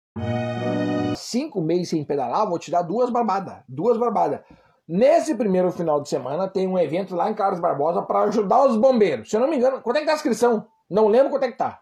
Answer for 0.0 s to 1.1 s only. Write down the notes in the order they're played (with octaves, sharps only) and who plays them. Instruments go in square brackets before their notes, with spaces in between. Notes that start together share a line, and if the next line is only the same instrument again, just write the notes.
[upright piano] A#2 [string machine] D#5 F#5
[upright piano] F#3 B3 D4
A#2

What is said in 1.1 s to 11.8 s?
cinco meses sem pedalar, vou te dar duas barbadas. Duas barbadas. Nesse primeiro final de semana tem um evento lá em Carlos Barbosa para ajudar os bombeiros. Se eu não me engano, quanto é que tá a inscrição? Não lembro quanto é que tá.